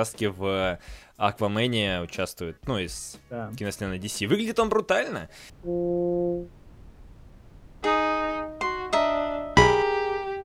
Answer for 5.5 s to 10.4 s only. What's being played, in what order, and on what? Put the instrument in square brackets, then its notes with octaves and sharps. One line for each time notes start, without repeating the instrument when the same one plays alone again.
[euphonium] F3
[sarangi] D#4 [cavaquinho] G#4
[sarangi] F#4 [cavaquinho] C6
[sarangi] D4 [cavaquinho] D#5 E5 A#5
[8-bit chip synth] B1 B5 [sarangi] G4 [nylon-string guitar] G#4 [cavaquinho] A#4 A#5